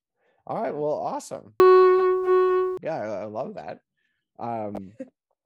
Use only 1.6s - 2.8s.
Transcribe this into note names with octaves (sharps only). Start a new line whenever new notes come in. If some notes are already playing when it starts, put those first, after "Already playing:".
Already playing: F#4
F#4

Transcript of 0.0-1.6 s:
All right. Well awesome.